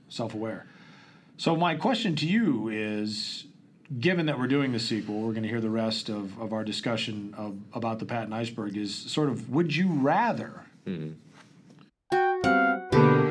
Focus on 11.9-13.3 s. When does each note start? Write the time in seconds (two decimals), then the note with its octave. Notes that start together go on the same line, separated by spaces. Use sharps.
12.12 F#4 G5
12.44 G3 B3 C4 F5 F#5
12.92 B2 D3 A#3 G4 A4 B4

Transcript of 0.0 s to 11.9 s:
self-aware. So my question to you is, given that we're doing the sequel, we're going to hear the rest of, of our discussion of, about the patent iceberg. Is sort of, would you rather hmm.